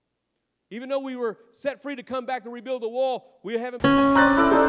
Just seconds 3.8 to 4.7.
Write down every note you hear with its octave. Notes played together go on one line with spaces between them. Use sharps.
C#4
G#5
C4 D4 A#5 F#6 A6
E4 A4 D6
D#4 A4 C5 D5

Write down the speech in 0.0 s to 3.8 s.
Even though we were set free to come back to rebuild the wall, we haven't